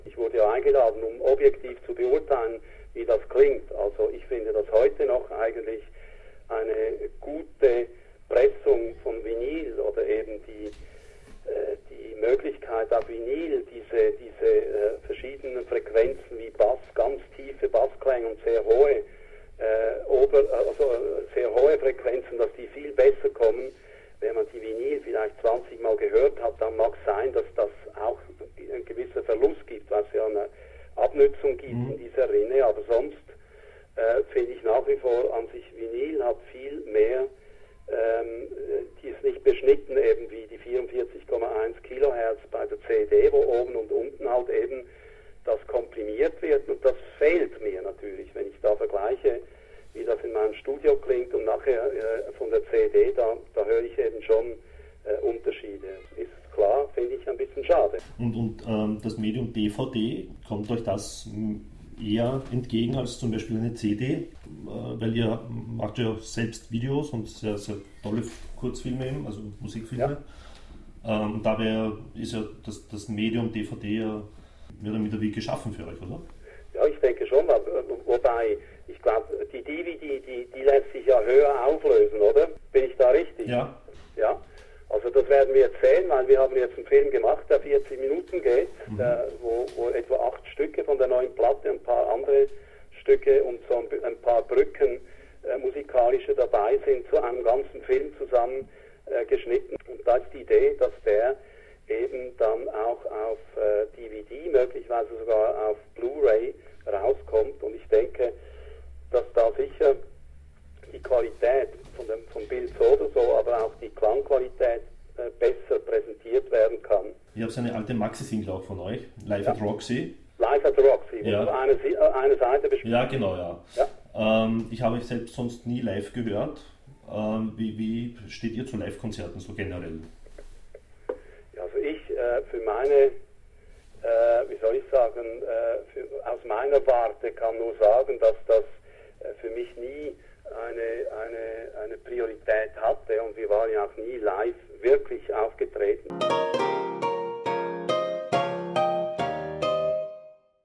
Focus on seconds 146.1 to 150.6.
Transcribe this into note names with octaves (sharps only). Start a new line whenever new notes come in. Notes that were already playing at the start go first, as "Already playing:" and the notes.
Already playing: C#2 C#3 F3
D#5
A#4 C#5
C5
C#2 C#3 F3 G4 A#4
A#4 C#5
C#2 C#3 F3 A#4 C#5
C5 D#5
C#2 C#3 F3 C#5 F5
D#5 G5
D#2 D#3 G3 C#5 F5
C5 D#5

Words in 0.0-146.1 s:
Ich wurde ja eingeladen, um objektiv zu beurteilen, wie das klingt. Also ich finde das heute noch eigentlich eine gute Pressung von Vinyl oder eben die die Möglichkeit auf Vinyl diese, diese äh, verschiedenen Frequenzen wie Bass, ganz tiefe Bassklänge und sehr hohe äh, Ober, also sehr hohe Frequenzen, dass die viel besser kommen. Wenn man die Vinyl vielleicht 20 Mal gehört hat, dann mag es sein, dass das auch ein gewisser Verlust gibt, weil es ja eine Abnutzung gibt mhm. in dieser Rinne, aber sonst äh, finde ich nach wie vor an sich Vinyl hat viel mehr ähm, die ist nicht beschnitten eben wie die 44,1 Kilohertz bei der CD, wo oben und unten halt eben das komprimiert wird und das fehlt mir natürlich, wenn ich da vergleiche, wie das in meinem Studio klingt und nachher äh, von der CD, da, da höre ich eben schon äh, Unterschiede. Ist klar, finde ich ein bisschen schade. Und, und ähm, das Medium DVD, kommt euch das eher entgegen als zum Beispiel eine CD, äh, weil ihr macht ja selbst Videos und sehr, sehr tolle Kurzfilme eben, also Musikfilme. Ja. Ähm, dabei ist ja das, das Medium DVD ja mehr oder minder wie geschaffen für euch, oder? Ja, ich denke schon, wobei ich glaube, die DVD, die, die lässt sich ja höher auflösen, oder? Bin ich da richtig? Ja. Ja. Also das werden wir jetzt sehen, weil wir haben jetzt einen Film gemacht, der 40 Minuten geht, mhm. der, wo, wo, etwa acht Stücke von der neuen Platte und ein paar andere Stücke und so ein, ein paar Brücken äh, musikalische dabei sind, zu einem ganzen Film zusammen äh, geschnitten. Und da ist die Idee, dass der eben dann auch auf äh, DVD, möglicherweise sogar auf Blu-ray rauskommt. Und ich denke, dass da sicher die Qualität von dem, vom Bild so oder so, aber auch die Klangqualität äh, besser präsentiert werden kann. Alte Maxi-Single auch von euch, Live ja. at Roxy. Live at Roxy, wo ja. du eine, äh, eine Seite bespielst. Ja, genau, ja. ja. Ähm, ich habe euch selbst sonst nie live gehört. Ähm, wie, wie, steht ihr zu Live-Konzerten so generell? Ja, also ich äh, für meine, äh, wie soll ich sagen, äh, für, aus meiner Warte kann nur sagen, dass das äh, für mich nie eine, eine, eine Priorität hatte und wir waren ja auch nie live wirklich aufgetreten.